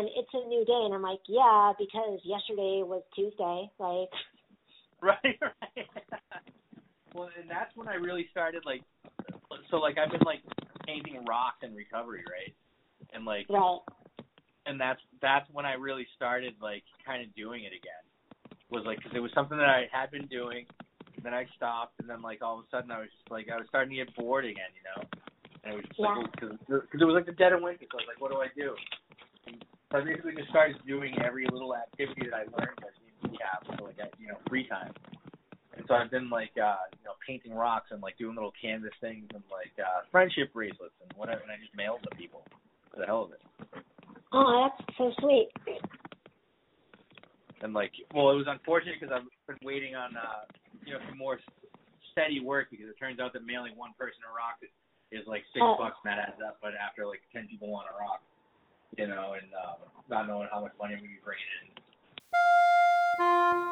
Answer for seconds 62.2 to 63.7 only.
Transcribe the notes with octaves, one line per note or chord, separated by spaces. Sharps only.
F5
F4